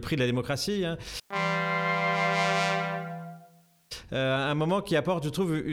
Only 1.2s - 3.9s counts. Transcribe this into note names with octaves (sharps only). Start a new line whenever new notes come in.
E3 G3 F5 C6